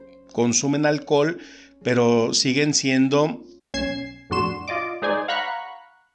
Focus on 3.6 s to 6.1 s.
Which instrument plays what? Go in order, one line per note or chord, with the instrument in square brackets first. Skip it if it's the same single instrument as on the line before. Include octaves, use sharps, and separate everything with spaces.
[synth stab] B1 C#4 G#6 C7 E7
F2 A2 D4 F#4 C6 E7
F4 D5 D#5 D6
G#3 D#4 G#4 C5 D5 G#5
F5 F#5 A#5 B5 C#6 F#6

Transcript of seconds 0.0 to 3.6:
consumen alcohol pero siguen siendo